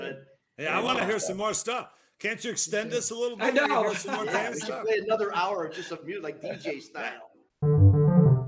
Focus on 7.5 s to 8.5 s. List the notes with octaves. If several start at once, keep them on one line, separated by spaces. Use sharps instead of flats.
D3
G2
D3
F3
D3
C3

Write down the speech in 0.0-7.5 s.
good. Yeah, I want to hear some more stuff. Can't you extend this a little bit? I know. hear some more Yeah, we should stuff. play another hour of just of music, like DJ style.